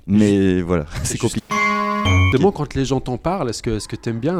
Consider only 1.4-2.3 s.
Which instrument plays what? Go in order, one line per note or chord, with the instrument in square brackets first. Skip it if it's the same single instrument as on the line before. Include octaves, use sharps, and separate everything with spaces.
[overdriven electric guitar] G#3 [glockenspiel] C6 C#6 C7
[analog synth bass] F#2 [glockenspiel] C#7 D7 G7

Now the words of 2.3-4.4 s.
Justement, quand les gens t'en parlent, est-ce que est-ce que t'aimes bien?